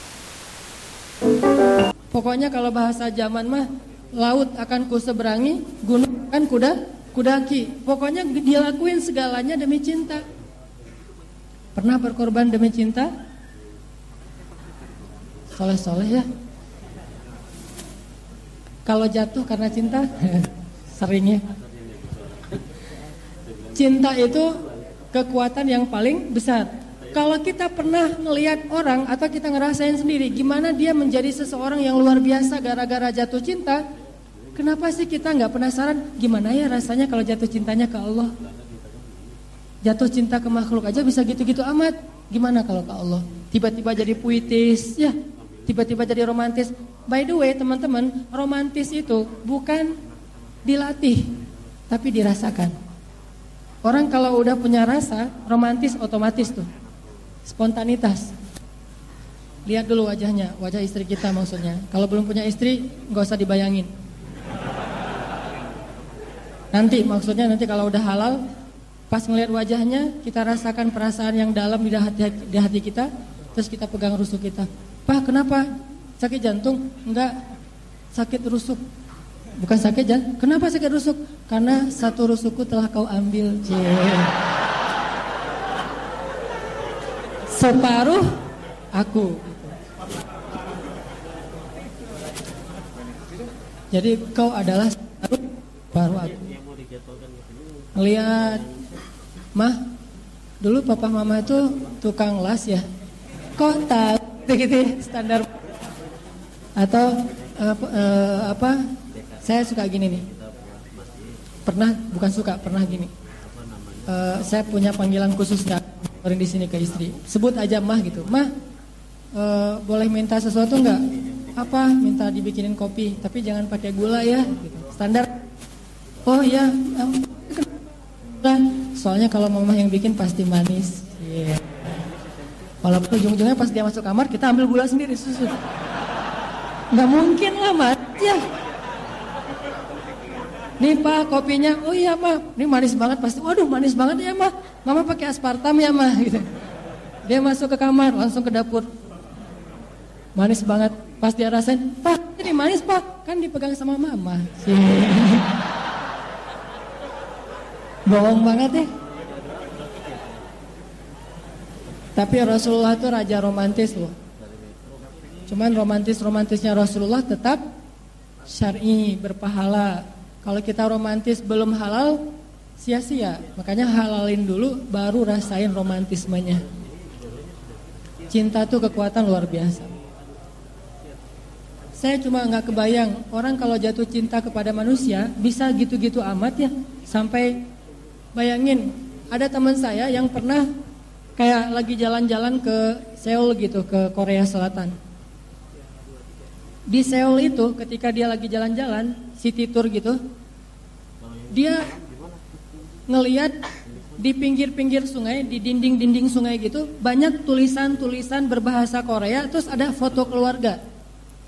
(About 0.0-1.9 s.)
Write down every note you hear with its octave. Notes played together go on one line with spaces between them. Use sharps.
D3 A3 B3
C#4 G4 C#5
G3 B3 G4
C2 F7